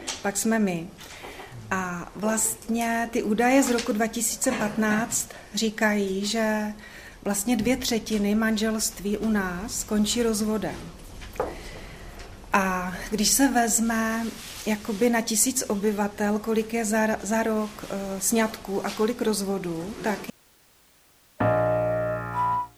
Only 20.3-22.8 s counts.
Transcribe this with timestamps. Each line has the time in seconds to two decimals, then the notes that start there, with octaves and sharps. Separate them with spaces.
21.40 A#1 D#5
22.34 B5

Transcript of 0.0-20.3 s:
pak jsme my. A vlastně ty údaje z roku 2015 říkají, že vlastně dvě třetiny manželství u nás končí rozvodem. A když se vezme jakoby na tisíc obyvatel, kolik je za, za rok e, sňatků a kolik rozvodů, tak